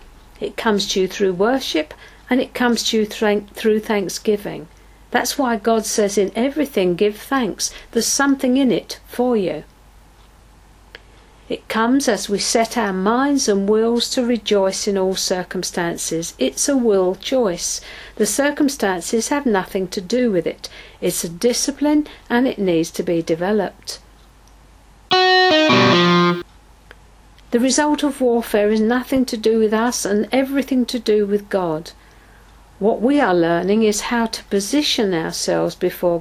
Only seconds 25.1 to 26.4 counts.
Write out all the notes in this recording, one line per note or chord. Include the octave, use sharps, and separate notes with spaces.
F#4
D#4
B2 G3
F3